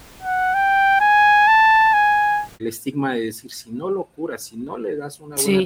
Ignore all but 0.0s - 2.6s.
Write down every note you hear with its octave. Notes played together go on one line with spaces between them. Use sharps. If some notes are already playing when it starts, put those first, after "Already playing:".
F#5
G5
G#5
A5
G#5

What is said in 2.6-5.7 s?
el estigma de decir, si no lo curas, si no le das una buena sí.